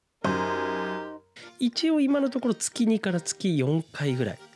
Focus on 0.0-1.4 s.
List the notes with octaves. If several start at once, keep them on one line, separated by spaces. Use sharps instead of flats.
F#2 D#4 G4 A#4 C5